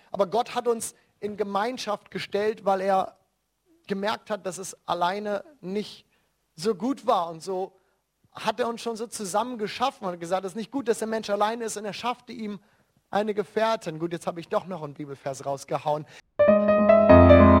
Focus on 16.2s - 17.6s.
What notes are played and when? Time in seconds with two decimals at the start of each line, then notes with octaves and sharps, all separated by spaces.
16.39 D5
16.48 G#3 D#5
16.68 D#5
16.78 G#3
16.89 E5
17.09 F2 D#5
17.29 D5
17.40 G#3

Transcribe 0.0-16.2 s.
Aber Gott hat uns in Gemeinschaft gestellt, weil er gemerkt hat, dass es alleine nicht so gut war. Und so hat er uns schon so zusammen geschaffen und gesagt, es ist nicht gut, dass der Mensch alleine ist und er schaffte ihm eine Gefährtin. Gut, jetzt habe ich doch noch einen Bibelvers rausgehauen.